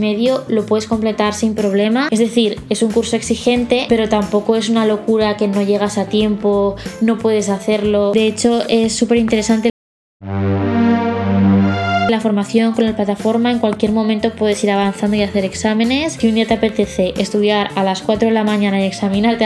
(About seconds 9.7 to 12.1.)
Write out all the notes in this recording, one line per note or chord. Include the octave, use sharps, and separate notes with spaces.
G2
A#3
G2
F5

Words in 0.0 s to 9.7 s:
medio lo puedes completar sin problema. Es decir, es un curso exigente, pero tampoco es una locura que no llegas a tiempo, no puedes hacerlo. De hecho, es súper interesante